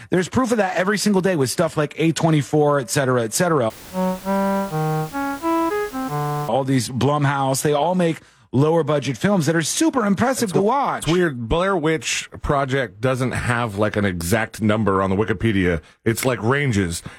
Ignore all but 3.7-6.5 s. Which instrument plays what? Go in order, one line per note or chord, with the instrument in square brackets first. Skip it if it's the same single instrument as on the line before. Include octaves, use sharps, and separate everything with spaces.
[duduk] F#3
G3
D#3
C#4
E4
G#4
C4
D3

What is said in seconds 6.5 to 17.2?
All these Blumhouse, they all make lower budget films that are super impressive to watch. It's weird. Blair Witch Project doesn't have like an exact number on the Wikipedia. It's like ranges.